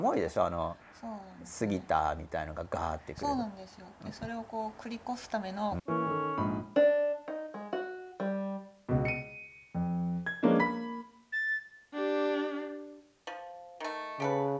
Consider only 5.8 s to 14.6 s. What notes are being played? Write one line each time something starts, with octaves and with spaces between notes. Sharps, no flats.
E3 A#3 C#4
D#3 A4
A#1 G#2 B5
D4
D#4
G#3
F#4
G3
C#2 B2
C#7 D#7
F2
G#6
F3 G#3 A#3 B3 C#4 D4
A#3 B5 B6
A6
D4 G4
F3
D#3 A3
C#3 G4 A4 B4